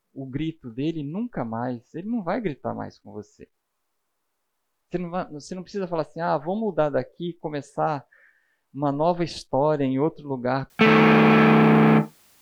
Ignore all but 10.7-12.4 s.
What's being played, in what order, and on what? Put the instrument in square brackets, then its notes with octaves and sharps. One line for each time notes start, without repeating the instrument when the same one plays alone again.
[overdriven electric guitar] D#3 A3